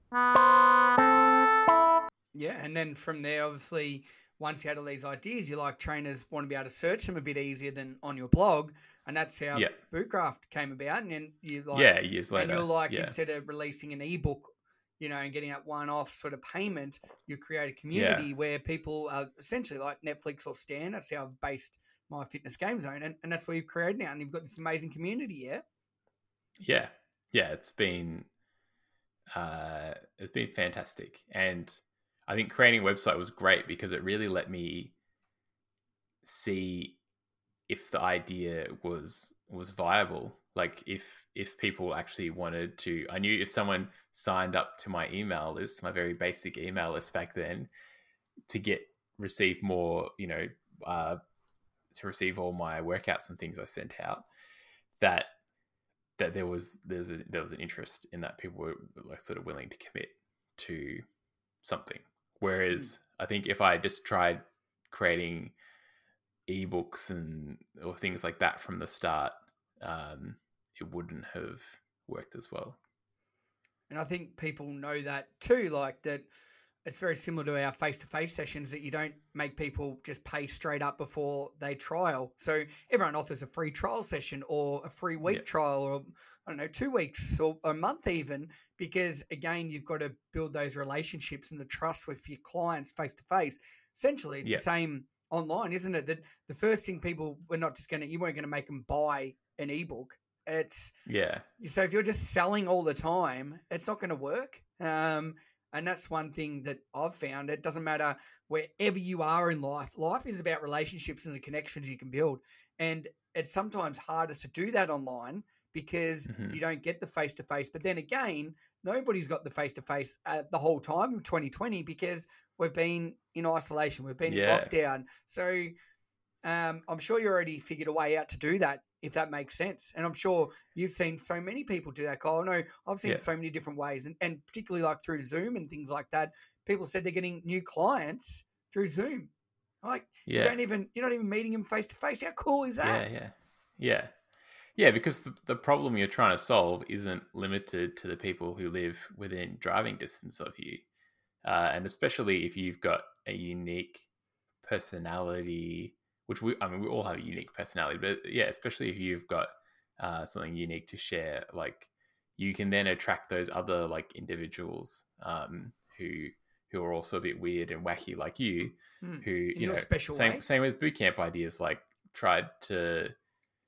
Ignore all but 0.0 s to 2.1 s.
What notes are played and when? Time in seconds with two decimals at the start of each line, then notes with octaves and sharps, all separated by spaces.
0.14 B3
0.35 C5
0.98 C4 A4
1.68 E4